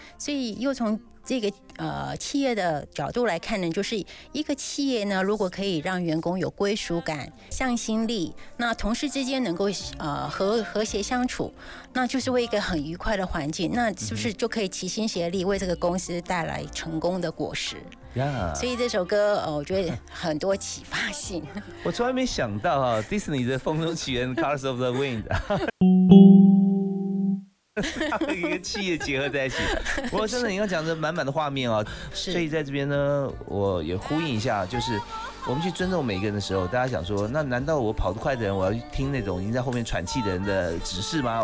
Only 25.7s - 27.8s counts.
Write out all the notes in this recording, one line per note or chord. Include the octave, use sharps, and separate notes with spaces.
F#3
F3 G3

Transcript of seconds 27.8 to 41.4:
跟一个企业结合在一起。不过真的，你刚讲的满满的画面啊，所以在这边呢。我也呼应一下，就是我们去尊重每个人的时候，大家想说，那难道我跑得快的人，我要听那种已经在后面喘气的人的指示吗？